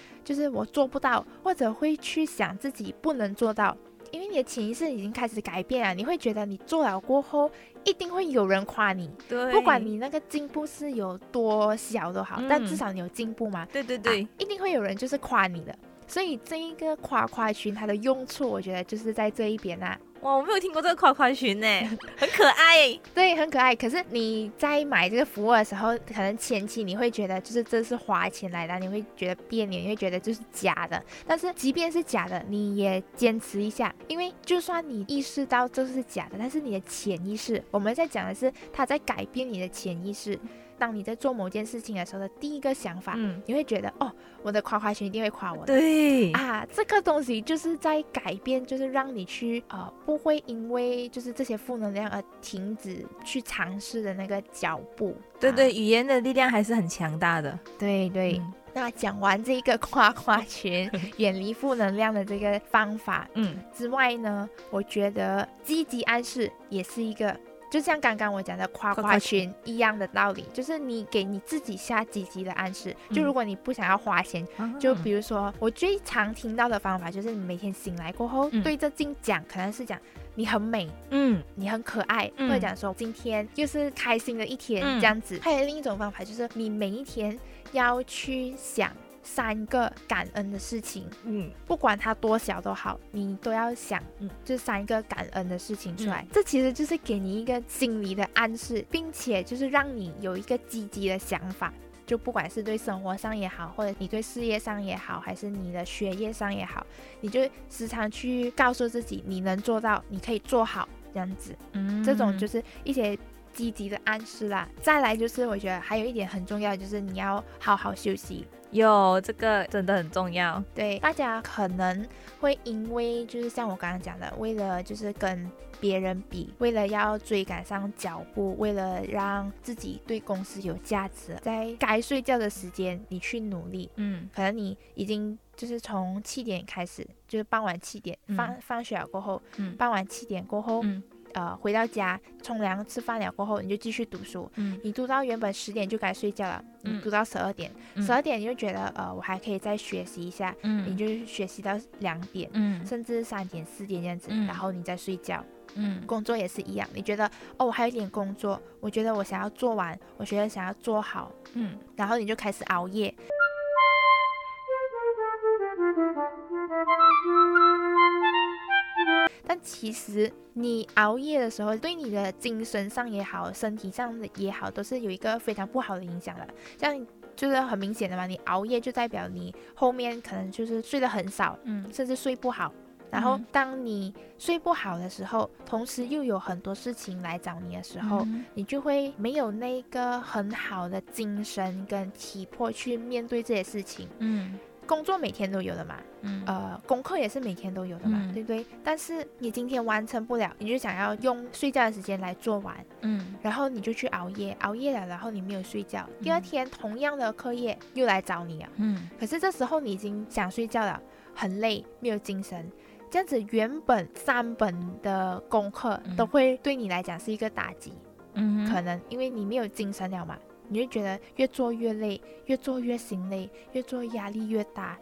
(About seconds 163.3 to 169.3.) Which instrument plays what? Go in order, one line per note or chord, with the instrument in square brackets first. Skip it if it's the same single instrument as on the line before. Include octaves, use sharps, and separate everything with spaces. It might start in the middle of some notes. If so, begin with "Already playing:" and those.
Already playing: [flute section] D5
[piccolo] F6
C6
[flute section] C5
A#4
A4
A4
G4
F4
E4
D4
F4
E4
[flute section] E4 [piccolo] C6
[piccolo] E6
D6
[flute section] F4
[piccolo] E6
F6
E6
C6
A5
A#5
G5
[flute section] F4 [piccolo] A5
[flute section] E4 [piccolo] G5